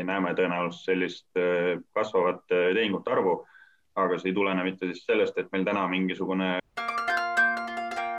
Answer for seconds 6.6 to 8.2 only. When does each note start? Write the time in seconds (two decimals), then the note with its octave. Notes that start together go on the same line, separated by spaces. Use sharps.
6.77 A#3 F6
6.88 D6
6.98 F6
7.08 F4 G6
7.17 F6
7.37 A#3 G6
7.57 F6
7.67 F4
7.77 F5
7.91 F5
7.96 A#3 G5